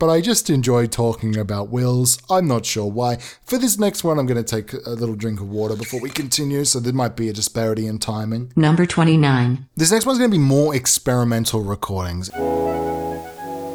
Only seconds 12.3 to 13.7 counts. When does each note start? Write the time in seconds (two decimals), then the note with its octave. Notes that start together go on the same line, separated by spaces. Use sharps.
12.33 E2 C#3 E3 F#5
12.66 E5
12.73 F#5
12.85 F#5
12.99 G#5
13.11 G#5
13.24 F#5
13.38 F#2 E3 G#5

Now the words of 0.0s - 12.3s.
but I just enjoy talking about wills. I'm not sure why. For this next one, I'm going to take a little drink of water before we continue, so there might be be a disparity in timing. Number 29. This next one's going to be more experimental recordings.